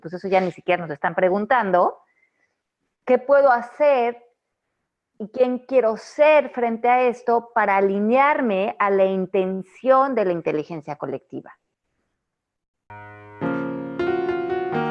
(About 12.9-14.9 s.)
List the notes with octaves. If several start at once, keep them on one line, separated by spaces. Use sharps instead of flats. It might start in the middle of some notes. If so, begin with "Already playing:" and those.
Already playing: G#2
C#3 F3 A#3
F4
F#4
F4
F#4
D#3 A#3